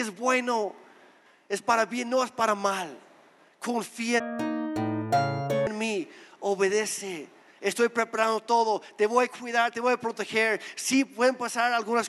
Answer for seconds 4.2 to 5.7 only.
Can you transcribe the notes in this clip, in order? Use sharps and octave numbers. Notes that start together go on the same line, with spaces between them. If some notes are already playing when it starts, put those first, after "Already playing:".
Already playing: A#3 D#5
D#4
A2
C#3 F5
A3 C#5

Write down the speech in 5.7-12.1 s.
en mí, obedece. Estoy preparando todo, te voy a cuidar, te voy a proteger. Sí, pueden pasar algunas